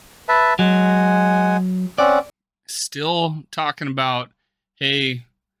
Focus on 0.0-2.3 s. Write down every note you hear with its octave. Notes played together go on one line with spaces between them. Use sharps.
B4 E5 A5
F#3 G#3 F#5 G#5
C4 C#4 D5 F#5